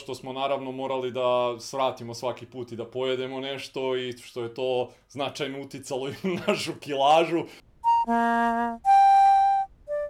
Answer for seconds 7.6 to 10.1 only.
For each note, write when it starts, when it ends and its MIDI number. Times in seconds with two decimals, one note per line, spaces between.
7.85 8.02 82
8.06 8.74 58
8.86 9.61 79
9.88 10.05 74